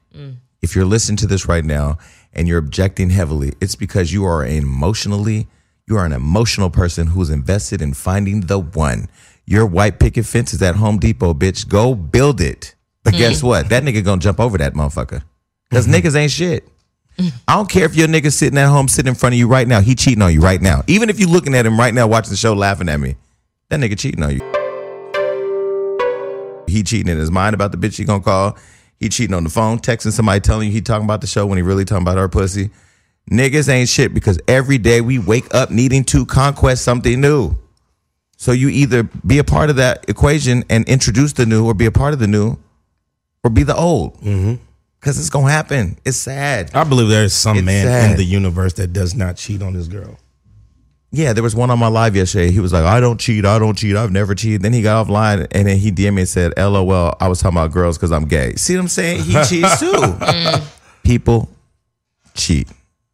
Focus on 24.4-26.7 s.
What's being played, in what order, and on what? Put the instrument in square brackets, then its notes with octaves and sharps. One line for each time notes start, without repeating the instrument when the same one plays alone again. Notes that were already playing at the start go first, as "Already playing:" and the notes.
Already playing: [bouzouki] C3 F3 A3
[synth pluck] C5 D5
[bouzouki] C3 D#3 G3 [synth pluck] C5 D5
[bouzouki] C3 D#3 G3 [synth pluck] B4 C#5